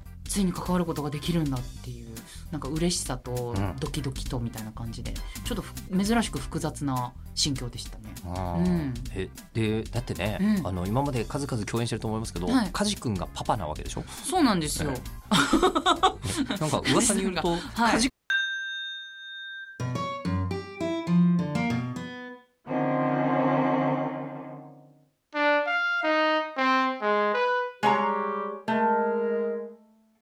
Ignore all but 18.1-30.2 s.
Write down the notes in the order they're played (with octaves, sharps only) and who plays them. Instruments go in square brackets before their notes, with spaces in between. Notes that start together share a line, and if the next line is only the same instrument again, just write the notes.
[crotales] G6
[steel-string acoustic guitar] B2
C#5
F#2
G4
E4
F3
D3
A#3
B2
B3
[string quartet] D3 D#3 F3 C4 C#4
[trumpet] D4
F5
D#4
C4
G#3
B4
[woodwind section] G3 G4 [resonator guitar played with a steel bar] G#3 C#5 A#5
[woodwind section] G#3 A#4 [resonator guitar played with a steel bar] A3